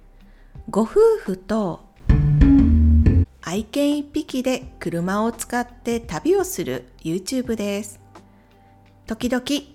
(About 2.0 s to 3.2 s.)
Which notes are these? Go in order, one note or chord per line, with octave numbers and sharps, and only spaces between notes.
D3
C#4
D#2
F2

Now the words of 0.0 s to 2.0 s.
ご夫婦と